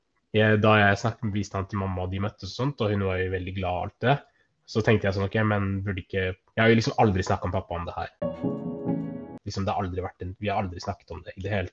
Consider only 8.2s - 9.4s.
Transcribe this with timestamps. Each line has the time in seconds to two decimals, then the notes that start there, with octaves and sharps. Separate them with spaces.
8.22 E2 C#5
8.43 C#3 E3 A3 C#4
8.64 E2
8.85 C#3 E3 A3 C#4